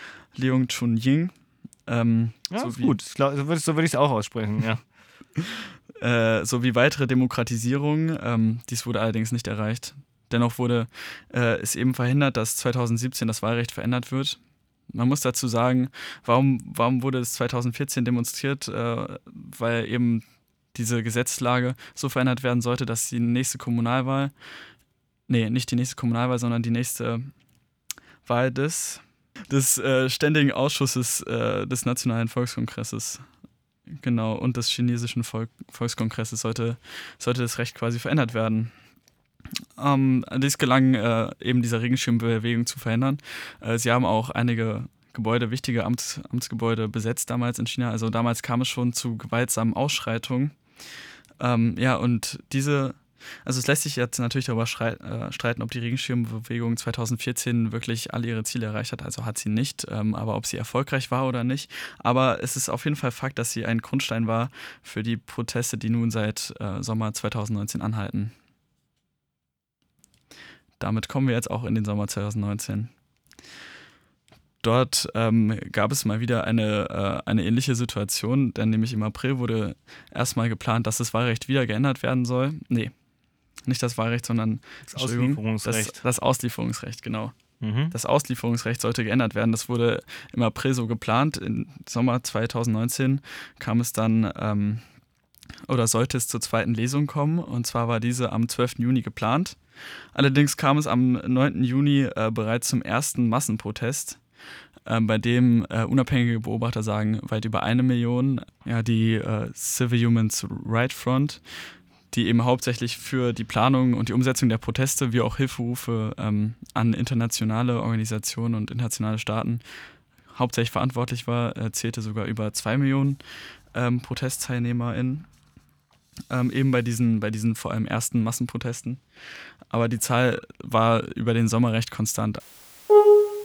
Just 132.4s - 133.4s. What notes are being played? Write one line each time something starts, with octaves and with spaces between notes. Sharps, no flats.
G#4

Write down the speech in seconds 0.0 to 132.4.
Leung Chun-Ying. Ähm, ja, so gut, so würde so würd ich es auch aussprechen, ja. äh, sowie weitere Demokratisierung. Ähm, dies wurde allerdings nicht erreicht. Dennoch wurde äh, es eben verhindert, dass 2017 das Wahlrecht verändert wird. Man muss dazu sagen, warum, warum wurde es 2014 demonstriert? Äh, weil eben diese Gesetzlage so verändert werden sollte, dass die nächste Kommunalwahl, nee, nicht die nächste Kommunalwahl, sondern die nächste Wahl des, des äh, Ständigen Ausschusses äh, des Nationalen Volkskongresses genau, und des chinesischen Volk Volkskongresses sollte, sollte das Recht quasi verändert werden. Ähm, dies gelang äh, eben dieser Regenschirmbewegung zu verhindern. Äh, sie haben auch einige Gebäude, wichtige Amts, Amtsgebäude besetzt damals in China. Also damals kam es schon zu gewaltsamen Ausschreitungen. Ähm, ja, und diese, also es lässt sich jetzt natürlich darüber äh, streiten, ob die Regenschirmbewegung 2014 wirklich alle ihre Ziele erreicht hat. Also hat sie nicht, ähm, aber ob sie erfolgreich war oder nicht. Aber es ist auf jeden Fall Fakt, dass sie ein Grundstein war für die Proteste, die nun seit äh, Sommer 2019 anhalten damit kommen wir jetzt auch in den Sommer 2019. Dort ähm, gab es mal wieder eine, äh, eine ähnliche Situation, denn nämlich im April wurde erstmal geplant, dass das Wahlrecht wieder geändert werden soll. Nee, nicht das Wahlrecht, sondern das Auslieferungsrecht. Das, das Auslieferungsrecht, genau. Mhm. Das Auslieferungsrecht sollte geändert werden. Das wurde im April so geplant. Im Sommer 2019 kam es dann ähm, oder sollte es zur zweiten Lesung kommen. Und zwar war diese am 12. Juni geplant. Allerdings kam es am 9. Juni äh, bereits zum ersten Massenprotest, äh, bei dem äh, unabhängige Beobachter sagen, weit über eine Million, ja, die äh, Civil Human Rights Front, die eben hauptsächlich für die Planung und die Umsetzung der Proteste wie auch Hilferufe ähm, an internationale Organisationen und internationale Staaten hauptsächlich verantwortlich war, äh, zählte sogar über zwei Millionen ähm, ProtestteilnehmerInnen ähm, eben bei diesen, bei diesen vor allem ersten Massenprotesten. Aber die Zahl war über den Sommer recht konstant.